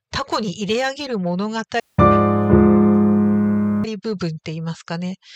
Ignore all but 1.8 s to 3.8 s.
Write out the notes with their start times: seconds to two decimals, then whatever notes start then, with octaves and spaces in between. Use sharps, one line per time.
1.98 G#2 F3 G#3 D5 D6
2.50 G#2 F3 G#3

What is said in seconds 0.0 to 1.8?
タコに入れ上げる物語